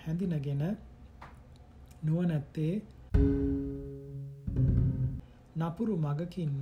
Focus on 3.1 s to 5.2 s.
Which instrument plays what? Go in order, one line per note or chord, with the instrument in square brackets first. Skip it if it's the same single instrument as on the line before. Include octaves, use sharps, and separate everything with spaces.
[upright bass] C#3
C#3
C3
B2
C3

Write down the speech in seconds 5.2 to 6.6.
නපුරු මගකින්